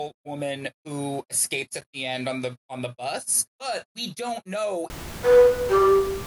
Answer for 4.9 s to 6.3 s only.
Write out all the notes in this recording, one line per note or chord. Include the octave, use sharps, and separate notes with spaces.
B4
G4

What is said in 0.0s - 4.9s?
woman who escapes at the end on the on the bus, but we don't know